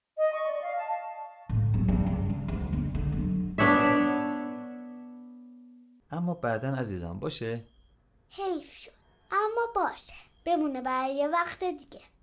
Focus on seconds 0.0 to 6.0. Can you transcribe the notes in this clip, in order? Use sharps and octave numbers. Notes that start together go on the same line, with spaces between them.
D#5
C#6
D5
F5
A5
A2
F#3
G2
C#2
G3
D2
D3
D3
F#3
B3 D4 C#5 E5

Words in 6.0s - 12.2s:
اما بعدا عزیزم باشه؟ حیف شد. اما باشه. بمونه برای یه وقت دیگه.